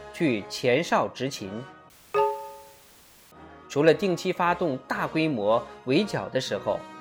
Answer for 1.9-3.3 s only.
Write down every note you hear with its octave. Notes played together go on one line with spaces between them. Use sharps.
G#4 C#5 A5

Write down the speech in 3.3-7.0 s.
除了定期发动大规模围剿的时候，